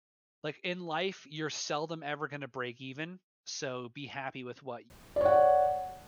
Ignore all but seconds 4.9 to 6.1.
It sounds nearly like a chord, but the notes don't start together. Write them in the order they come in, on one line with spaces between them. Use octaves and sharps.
D5 C#5 F#5